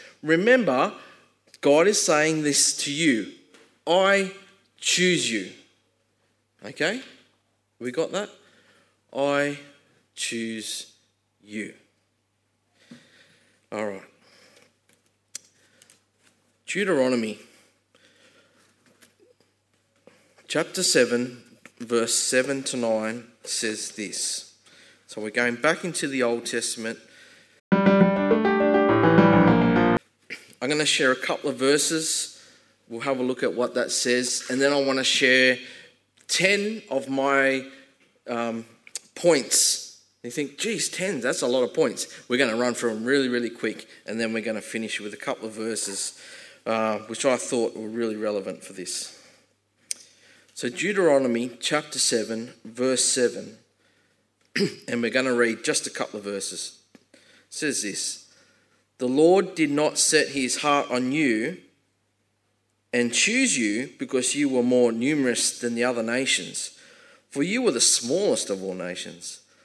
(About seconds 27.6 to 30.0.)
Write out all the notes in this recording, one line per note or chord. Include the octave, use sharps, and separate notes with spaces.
G3
G3
G3
D4
A3
G4
D4
G4
A2
E3
G3
A#1
A#3
A#3
F3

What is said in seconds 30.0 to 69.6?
I'm going to share a couple of verses. We'll have a look at what that says. And then I want to share 10 of my um, points you think, geez, 10, that's a lot of points. We're going to run through them really, really quick, and then we're going to finish with a couple of verses uh, which I thought were really relevant for this. So, Deuteronomy chapter 7, verse 7, and we're going to read just a couple of verses. It says this The Lord did not set his heart on you and choose you because you were more numerous than the other nations, for you were the smallest of all nations.